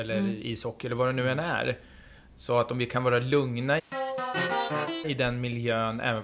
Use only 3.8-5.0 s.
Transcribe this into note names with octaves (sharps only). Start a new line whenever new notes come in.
C4
B3
C3 F3 F#4
A#3 C4 G4
A#2 D3
E4